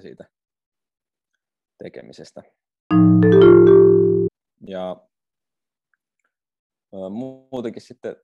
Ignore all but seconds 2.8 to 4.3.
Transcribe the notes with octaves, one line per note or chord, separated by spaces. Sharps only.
A2 F3 D#4
A4
G4
F4
G4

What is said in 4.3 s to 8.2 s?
Ja muutenkin sitten